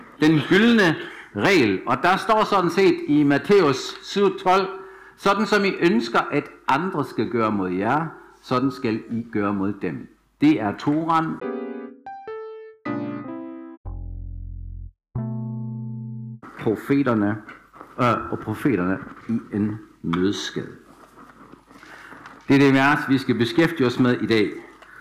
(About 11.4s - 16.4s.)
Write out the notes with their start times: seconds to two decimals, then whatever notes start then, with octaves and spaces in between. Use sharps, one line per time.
11.41 A#3 B3 C#4 G4 G#4 B4
12.06 G5
12.27 A4
12.85 A#2 C#3 G#3 D4 D#6 B6
13.24 C4 E4
13.86 F1
15.15 B2 A3